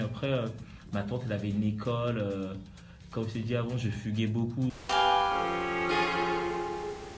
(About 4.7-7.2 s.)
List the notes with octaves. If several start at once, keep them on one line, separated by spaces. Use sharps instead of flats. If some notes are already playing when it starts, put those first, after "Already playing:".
G4 B4 F5 G#5
F3 C#4 A4
F4 G#4